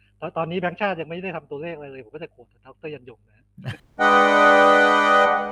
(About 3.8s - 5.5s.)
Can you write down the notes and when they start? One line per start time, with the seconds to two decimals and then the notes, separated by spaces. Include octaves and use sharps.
4.00 G#3 D4 B4 D#5 F#5 G5